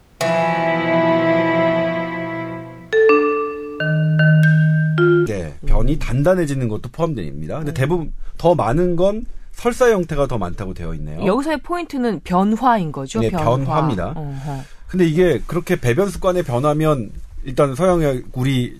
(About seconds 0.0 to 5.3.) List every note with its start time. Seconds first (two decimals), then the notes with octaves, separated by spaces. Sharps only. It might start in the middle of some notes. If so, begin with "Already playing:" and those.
0.21 B2 E3 F3 E4
2.93 A4
3.09 D4
3.80 D#3
4.19 D#3
4.43 G6
4.98 F4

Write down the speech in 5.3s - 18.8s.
네, 변이 단단해지는 것도 포함됩니다. 근데 대부분 더 많은 건 설사 형태가 더 많다고 되어 있네요. 여기서의 포인트는 변화인 거죠. 네, 변화. 변화입니다. 어허. 근데 이게 그렇게 배변 습관의 변화면 일단 서양의 우리